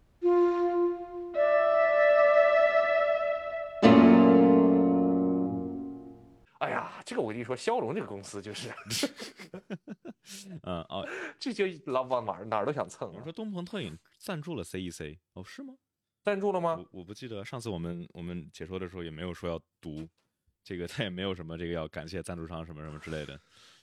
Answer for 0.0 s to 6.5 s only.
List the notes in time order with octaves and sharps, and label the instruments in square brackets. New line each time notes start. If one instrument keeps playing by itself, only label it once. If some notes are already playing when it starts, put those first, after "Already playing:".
[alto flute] F4
[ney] D5 [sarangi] E5
[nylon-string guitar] F#2 A#2 A3 A#3 C#4 F4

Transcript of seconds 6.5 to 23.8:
哎呀，这个我跟你说，骁龙这个公司就是，嗯哦，这就老往哪儿哪儿都想蹭。你说东鹏特饮赞助了 CEC 哦，是吗？赞助了吗？我我不记得，上次我们我们解说的时候也没有说要读这个， 他也没有什么这个要感谢赞助商什么什么之类的。